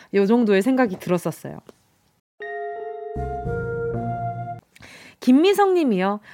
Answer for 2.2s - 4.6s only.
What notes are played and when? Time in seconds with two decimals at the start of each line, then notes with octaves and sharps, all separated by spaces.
2.40 G#4 F5 A#6
2.76 G#4 A4
3.16 C2 F5
3.45 G1 B2 D#3 F3 A#4
3.94 A#2 F5